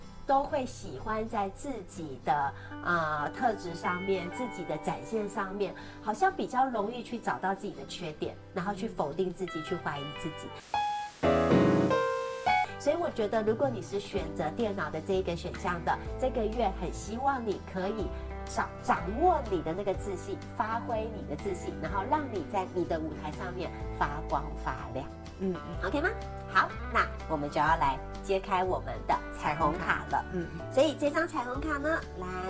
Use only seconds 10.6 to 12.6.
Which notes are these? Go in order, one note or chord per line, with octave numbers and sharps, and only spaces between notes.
G#5
E2 C#4 G#4 D5 E5 F5
G2 C3 D#3 E3 F#3 G#3
A#4 C5
F#5 G#5 C#7